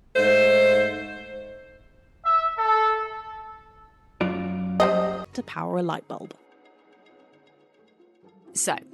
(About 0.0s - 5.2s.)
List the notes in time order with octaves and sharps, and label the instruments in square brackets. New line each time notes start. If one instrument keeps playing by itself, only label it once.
[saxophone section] G#2 A3 C5
[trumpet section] E5
A4
[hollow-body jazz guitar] F#2 F4 D5
[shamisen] G3 C5 D#5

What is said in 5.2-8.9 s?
to power a light bulb. So,